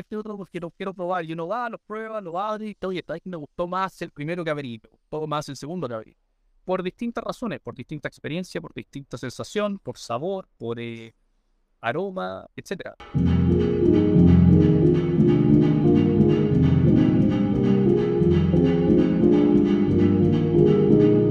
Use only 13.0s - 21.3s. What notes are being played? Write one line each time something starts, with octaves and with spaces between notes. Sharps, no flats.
F2 C3 G3 A#3
F3 A#3 F4 G#4
G2 F3 A#3 D#4 G#4
F2 C3 G3
D#3 A#3 D#4 G#4
F3 C4 F4
C3 D#3 G#3 D4 F4
D#3 G#3 D4
G2 D#3 A#3 F4
D3 G#3 D#4 G#4
F2 C3 D#3
A#2 F3 G#3 C4 D#4
G#2 G3 D4
C3 G3 A#3
F3 A#3 F4 G#4
F2 D#3 G3
F3 C4 F4 G#4
F3 G#3 C4 D#4
F3 G#3 D4 F4 G#4
G#2 G3 D4 F4
G2 F3 A#3
D#3 A#3 F4
D3 G3 A#3 F4 G#4
A#2 F3 G#3 D#4 G#4